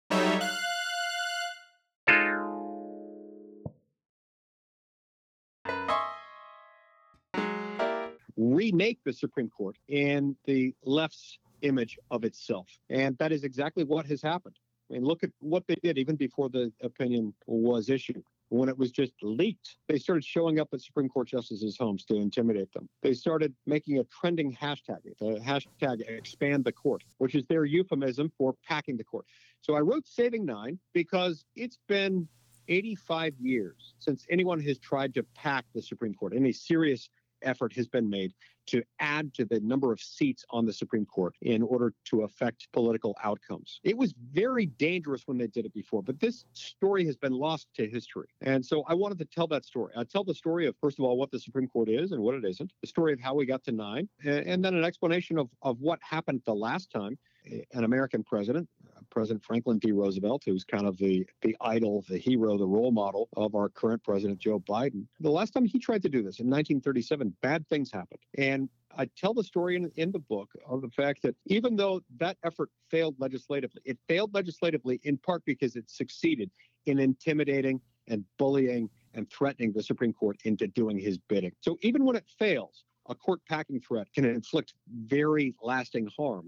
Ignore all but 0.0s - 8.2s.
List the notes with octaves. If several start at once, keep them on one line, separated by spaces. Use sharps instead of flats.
F#3 G3 D#4 A4 C#5 E5
F5 F#6
G#3 D#4 F4 A4 C#5
F#2 B4
D#5 E5 G#5 C6 C#6
F#3 G#3
A#3 E4 G4 A#4 D5